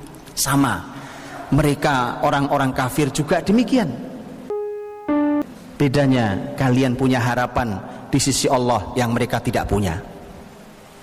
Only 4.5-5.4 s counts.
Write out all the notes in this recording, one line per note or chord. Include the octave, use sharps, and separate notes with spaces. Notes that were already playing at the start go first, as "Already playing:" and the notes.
Already playing: G#4
D4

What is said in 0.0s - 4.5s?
sama. Mereka orang-orang kafir juga demikian.